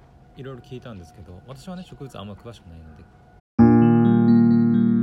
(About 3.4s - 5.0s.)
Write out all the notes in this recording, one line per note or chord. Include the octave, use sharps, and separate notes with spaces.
A#2 D4
D#3
G3
A#3
A#3
G3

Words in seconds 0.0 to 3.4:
いろいろ聞いたんですけど私はね植物あんま詳しくないので